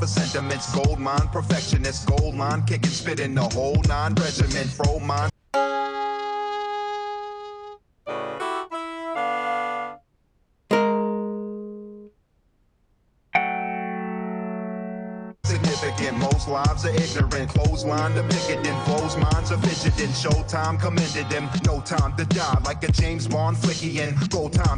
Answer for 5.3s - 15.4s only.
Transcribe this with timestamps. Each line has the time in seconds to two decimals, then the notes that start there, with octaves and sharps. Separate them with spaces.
5.54 C#4 G#4
8.07 A2 C#3 F#4 B4 D5 D#5
8.40 E4 F#4 G4 A4
8.72 E4 E5
9.15 D3 B3 D4 F5
10.71 G#3 A#4
13.35 F#3 A3 F#5 G5